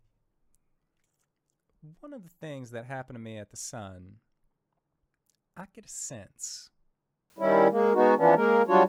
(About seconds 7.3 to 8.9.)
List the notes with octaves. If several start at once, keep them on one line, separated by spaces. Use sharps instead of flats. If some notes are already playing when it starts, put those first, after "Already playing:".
D#3 G3 C#4 E4
G#3 A#3
G#3 B3 D#4 F#4
E3 F3 B3 C#4 D4
G#3 A#3 A#4
F#3 G3 D4 F4 F#4 C#5